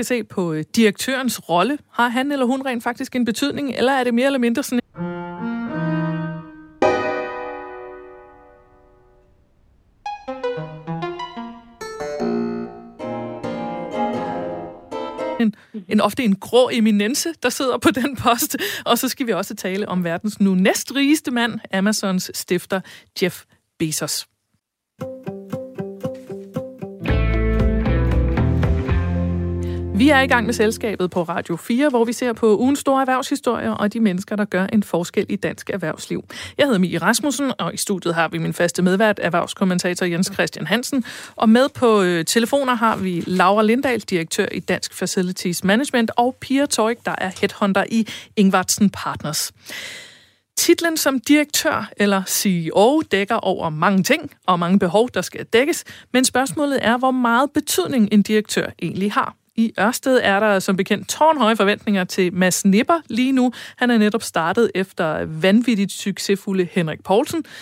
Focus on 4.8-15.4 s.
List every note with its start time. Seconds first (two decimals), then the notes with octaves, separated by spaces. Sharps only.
4.95 F3
5.39 A#3
5.69 E3 D#4
6.82 D4 F#4 B4 D#5 G5 G#5
10.06 G#5
10.28 C4
10.43 B4
10.57 D#3
10.87 E3
11.02 F4
11.19 B5
11.37 A#3
11.81 A4
12.00 D3
12.20 A#1
12.99 A#2 D3 C4 D#4
13.43 E3 F3 A#3 C4 D4 G4
13.91 A#3 C#4 G#4 C5 D#5
14.13 F2 G#2 C#3 E3 F3 C4
14.91 C4 D4 E4 A4
15.18 D#4 E4 A4 C5 E5